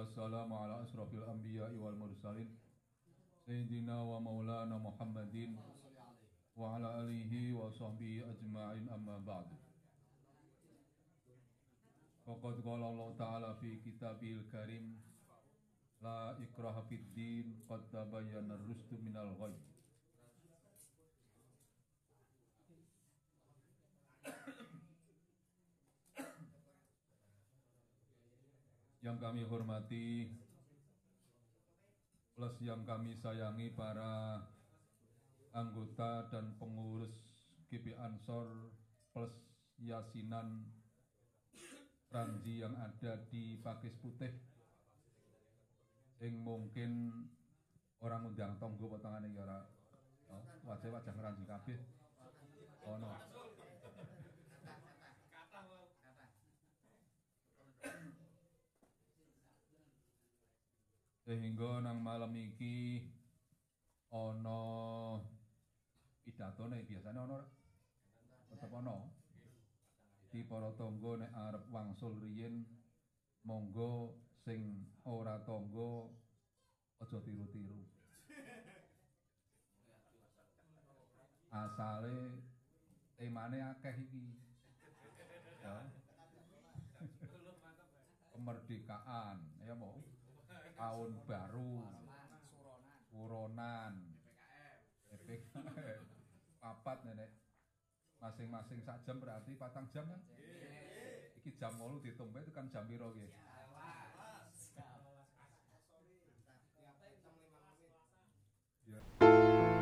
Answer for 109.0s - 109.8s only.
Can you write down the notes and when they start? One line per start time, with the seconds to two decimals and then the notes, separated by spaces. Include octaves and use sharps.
109.20 A2 F4 A4
109.60 E3